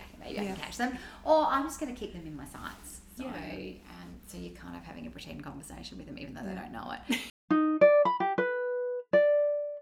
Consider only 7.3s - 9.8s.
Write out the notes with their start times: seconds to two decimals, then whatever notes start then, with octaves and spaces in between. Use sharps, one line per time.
7.50 D#4
7.81 D5
8.05 B5
8.20 G4
8.38 B4
9.13 D5